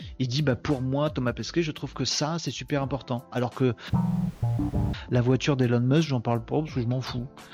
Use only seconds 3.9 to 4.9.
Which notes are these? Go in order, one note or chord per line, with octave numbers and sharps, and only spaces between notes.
B2 E3 F#3
A#2
F#1 B1 D4
A1 D2 G2 A#2